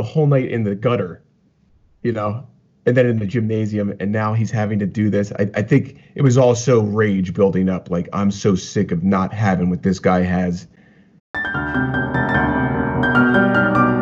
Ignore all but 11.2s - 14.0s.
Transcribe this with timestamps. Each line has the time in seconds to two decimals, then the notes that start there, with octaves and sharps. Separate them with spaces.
11.35 A6
11.45 G6
11.54 D2 F6
11.74 C3 G6
11.94 E1 G6
12.14 E1 A6
12.29 A6
12.34 D2 G6
12.55 C3
12.74 E1
12.95 E1
13.03 G6
13.14 B2 F6
13.34 G3 G6
13.55 B1 F6
13.75 B2 D6